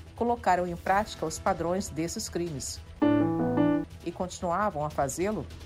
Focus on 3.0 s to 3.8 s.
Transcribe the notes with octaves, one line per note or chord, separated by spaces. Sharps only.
A2 D4
E3
A1 B3
E3 D4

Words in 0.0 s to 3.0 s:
colocaram em prática os padrões desses crimes